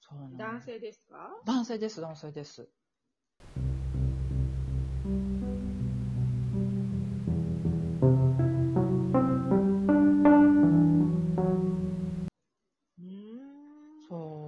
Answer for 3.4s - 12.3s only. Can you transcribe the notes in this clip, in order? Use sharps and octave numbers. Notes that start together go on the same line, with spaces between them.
C2
C2
C2
C2
G3
B3
B2
B2
G3
E2
E2
E2
C3
E4
F#3
C4
G3
D4
D4
E3
F#3
F#3
E2